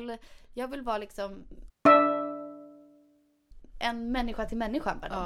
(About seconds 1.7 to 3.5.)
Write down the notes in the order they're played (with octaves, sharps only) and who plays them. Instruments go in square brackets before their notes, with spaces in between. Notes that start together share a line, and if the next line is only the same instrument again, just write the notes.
[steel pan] D4 E5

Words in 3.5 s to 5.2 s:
en människa till människa med dem.